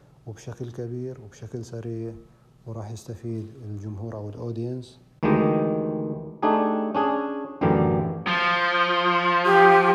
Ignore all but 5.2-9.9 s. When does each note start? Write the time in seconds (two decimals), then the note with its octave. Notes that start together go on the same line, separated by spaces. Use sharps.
5.23 D2 D#3 E3 G#3 G4 D#5
6.43 A3 D4 D#4 G4 G#4
6.95 C#4 D4 G#4
7.61 A1 F#2 D3 E3 G4 A#4
8.27 F3
9.45 G4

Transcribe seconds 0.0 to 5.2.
وبشكل كبير وبشكل سريع وراح يستفيد الجمهور أو الأودينس